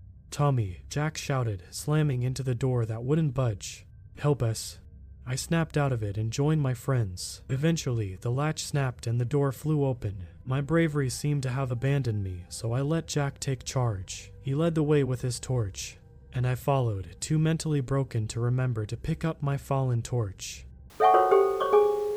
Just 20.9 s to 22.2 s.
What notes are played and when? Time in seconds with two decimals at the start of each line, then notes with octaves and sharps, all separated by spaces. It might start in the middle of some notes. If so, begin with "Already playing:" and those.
21.00 A4 C#5 E5 F#5 G#5 C#6
21.14 F4 F#4 A4 A#4 C5 C#5
21.31 G4 A4 C5 G5
21.60 C5 C#5 C#6 D6
21.73 G#4 G#5 D6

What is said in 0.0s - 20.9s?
Tommy, Jack shouted, slamming into the door that wouldn't budge. Help us. I snapped out of it and joined my friends. Eventually, the latch snapped and the door flew open. My bravery seemed to have abandoned me, so I let Jack take charge. He led the way with his torch, and I followed, too mentally broken to remember to pick up my fallen torch.